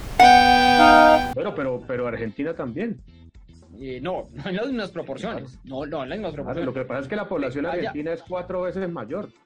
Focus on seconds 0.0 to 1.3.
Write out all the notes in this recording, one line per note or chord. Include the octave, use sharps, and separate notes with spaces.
B3 F#5 G5
D#4 F5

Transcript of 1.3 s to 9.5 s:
Bueno, pero, pero Argentina también. Eh, no, no en las mismas proporciones. No, no en las mismas proporciones. lo que pasa es que la población argentina es cuatro veces mayor.